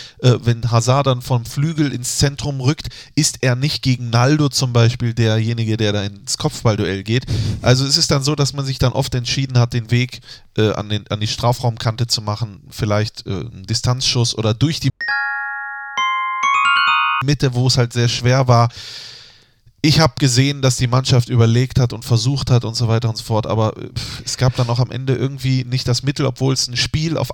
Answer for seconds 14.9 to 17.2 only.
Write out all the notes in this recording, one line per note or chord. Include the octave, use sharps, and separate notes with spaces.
A#6
G#5 C#6 F6 G#6
C6 C7
C#6 C#7
D#6 D#7
F6 F7
F#6 F#7
A#5 D#6 F6 D#7